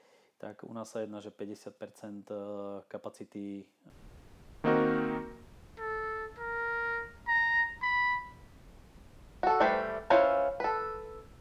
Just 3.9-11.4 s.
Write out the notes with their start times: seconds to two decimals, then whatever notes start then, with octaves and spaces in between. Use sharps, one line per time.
4.64 D#3 A#3 C4 D#4 F#4 A#4
5.78 A4
6.38 A#4
7.28 A#5
7.82 B5
9.43 F#4 A4
9.60 E3 G3 A3 B4 C5
10.10 C#4 E4 F4 B4 C5
10.60 A4 B4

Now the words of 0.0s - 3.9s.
tak u nás sa jedná, že 50% kapacity